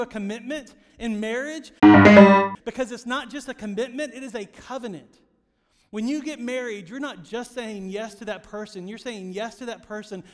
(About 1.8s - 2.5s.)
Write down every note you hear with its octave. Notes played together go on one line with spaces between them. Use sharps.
G#2
G2
G#3
G3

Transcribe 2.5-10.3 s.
because it's not just a commitment, it is a covenant. When you get married, you're not just saying yes to that person, you're saying yes to that person